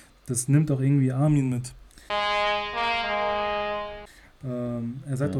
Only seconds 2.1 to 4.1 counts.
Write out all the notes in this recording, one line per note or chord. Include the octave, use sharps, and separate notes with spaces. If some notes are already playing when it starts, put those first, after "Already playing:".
Already playing: G#3
A#3
G#3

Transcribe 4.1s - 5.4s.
Ähm, er sagt ja.